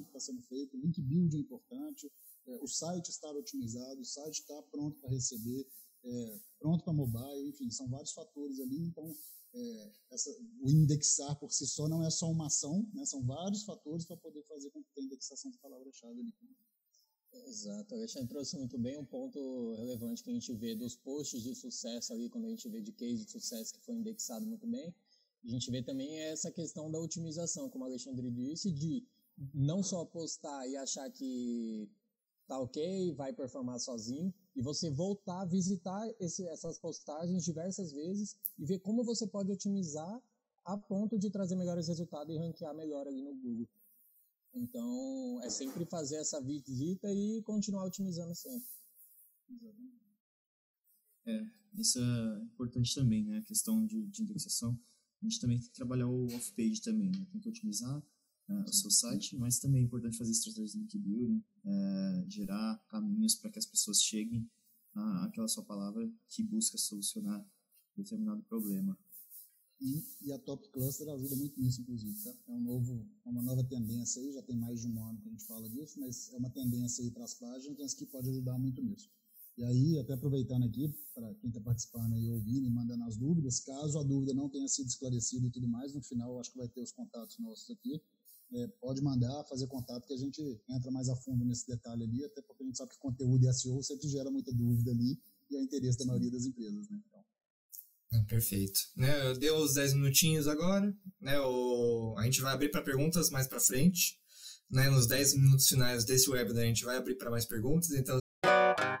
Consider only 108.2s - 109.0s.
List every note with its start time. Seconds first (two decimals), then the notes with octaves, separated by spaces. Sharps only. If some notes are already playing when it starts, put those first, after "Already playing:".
108.44 F#3 B3 F#4 D5
108.78 G#2 C3